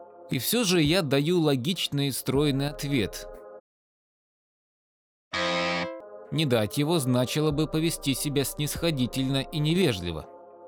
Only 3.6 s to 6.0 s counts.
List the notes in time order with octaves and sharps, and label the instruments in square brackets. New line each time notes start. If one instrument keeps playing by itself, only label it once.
[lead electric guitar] F2 [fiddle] E4 C5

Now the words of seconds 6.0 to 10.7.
Не дать его значило бы повести себя снисходительно и невежливо.